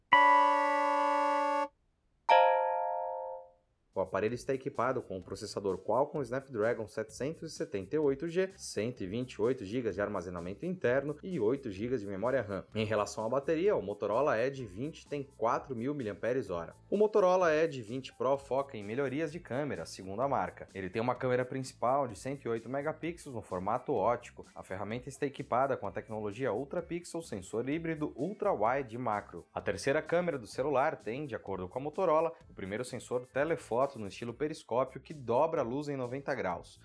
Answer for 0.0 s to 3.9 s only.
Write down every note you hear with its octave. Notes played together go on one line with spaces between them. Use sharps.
D4 C#5 B5
C5 D#5 F5 A5 A#5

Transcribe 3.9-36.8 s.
O aparelho está equipado com um processador Qualcomm Snapdragon 778 g 128 GB de armazenamento interno e 8 GB de memória RAM. Em relação à bateria, o Motorola Edge 20 tem 4.000 mAh. O Motorola Edge 20 Pro foca em melhorias de câmera, segundo a marca. Ele tem uma câmera principal de 108 megapixels no formato ótico. A ferramenta está equipada com a tecnologia Ultra Pixel sensor híbrido Ultra Wide Macro. A terceira câmera do celular tem, de acordo com a Motorola, o primeiro sensor telefoto no estilo periscópio que dobra a luz em 90 graus.